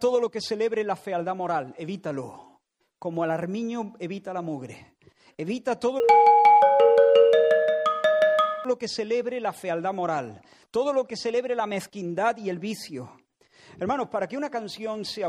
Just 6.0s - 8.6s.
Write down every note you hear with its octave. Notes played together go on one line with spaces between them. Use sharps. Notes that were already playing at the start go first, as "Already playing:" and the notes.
Already playing: A#4
G#5
G#5
G#5
C#5
A#4
C#5
A#4
D#5
D#5
D#5
D#6
D#5
D#5
D#6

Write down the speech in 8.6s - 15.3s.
lo que celebre la fealdad moral, todo lo que celebre la mezquindad y el vicio. Hermanos, para que una canción sea